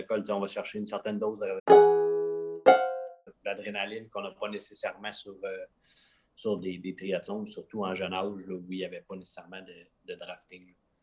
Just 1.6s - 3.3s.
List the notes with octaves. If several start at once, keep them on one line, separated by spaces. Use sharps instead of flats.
E3 G#4 F#5
C5 F5 F#5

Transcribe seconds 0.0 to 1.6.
col. on va chercher une certaine dose